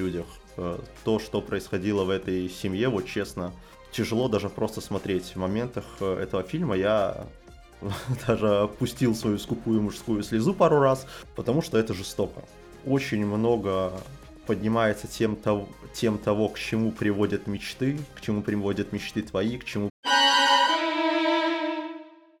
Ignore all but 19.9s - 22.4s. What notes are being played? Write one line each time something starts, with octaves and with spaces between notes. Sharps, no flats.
C#4 A#5 B5 F#6 G6
D#4 E4